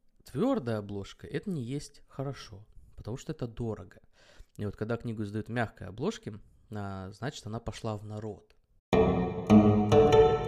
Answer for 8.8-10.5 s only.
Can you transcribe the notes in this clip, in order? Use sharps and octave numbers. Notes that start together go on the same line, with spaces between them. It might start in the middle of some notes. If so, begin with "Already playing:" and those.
F2
G#2
D3
A4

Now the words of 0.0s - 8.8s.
твердая обложка это не есть хорошо, потому что это дорого. И вот когда книгу издают в мягкой обложке, а, значит она пошла в народ.